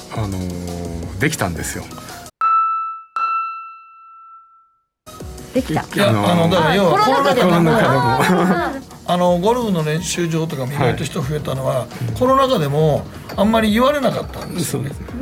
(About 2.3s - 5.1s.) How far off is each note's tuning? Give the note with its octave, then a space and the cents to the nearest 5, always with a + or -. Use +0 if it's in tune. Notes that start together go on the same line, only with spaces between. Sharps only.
E6 +5
E6 +20